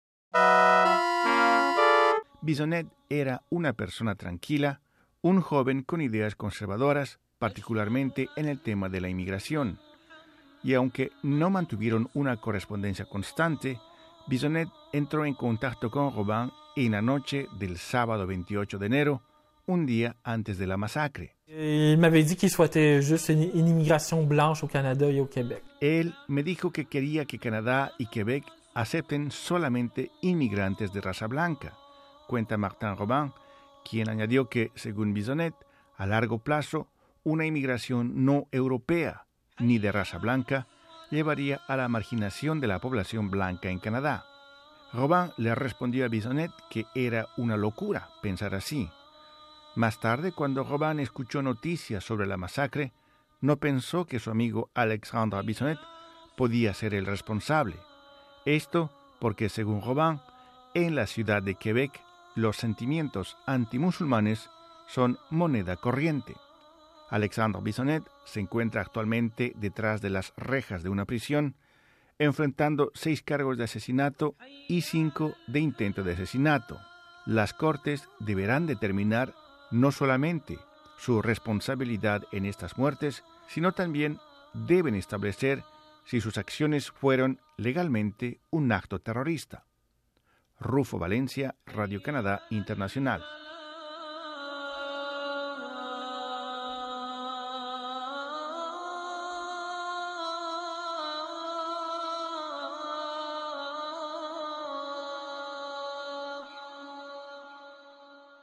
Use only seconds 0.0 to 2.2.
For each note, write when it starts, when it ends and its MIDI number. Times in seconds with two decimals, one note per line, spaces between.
0.35 0.93 54
0.35 0.83 71
0.35 0.83 75
0.35 1.00 76
0.85 2.11 65
0.85 2.11 83
0.85 2.11 89
1.25 1.60 58
1.25 1.70 61
1.77 2.17 68
1.77 2.17 69
1.77 2.12 74